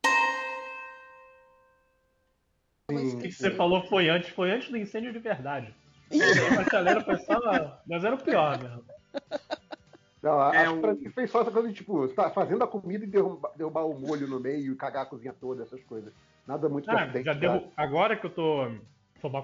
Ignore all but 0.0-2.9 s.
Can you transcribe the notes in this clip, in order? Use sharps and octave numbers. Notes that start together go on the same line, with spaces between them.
C5 A#5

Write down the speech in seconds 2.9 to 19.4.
Sim. vou esquecer. Você falou foi antes, foi antes do incêndio de verdade. a chaleira foi só. Mas era o pior mesmo. Não, é acho um... que pra mim fez só essa coisa de, tipo, tá fazendo a comida e derrubar, derrubar o molho no meio e cagar a cozinha toda, essas coisas. Nada muito ah, já derru... Agora que eu tô. Tô mal